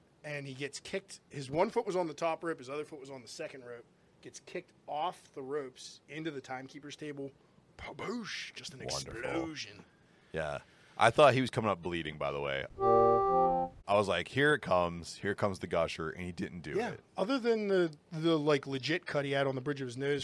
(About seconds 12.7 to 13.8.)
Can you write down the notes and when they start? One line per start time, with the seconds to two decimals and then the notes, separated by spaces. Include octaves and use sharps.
12.79 A#2 G4
13.26 F3 C4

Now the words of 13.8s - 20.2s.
I was like, here it comes. Here comes the gusher. And he didn't do Yeah. it. Other than the the like legit cut he had on the bridge of his nose